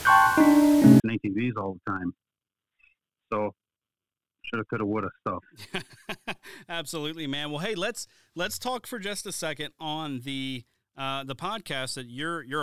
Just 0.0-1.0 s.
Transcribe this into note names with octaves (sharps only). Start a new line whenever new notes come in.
G5 A5 C6 C#6 F#6 G6
D4 D#4
C3 A3 C#4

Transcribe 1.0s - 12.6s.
and ATVs all the time. So, should have, could have, would have stuff. Absolutely, man. Well, hey, let's let's talk for just a second on the uh, the podcast that you're you're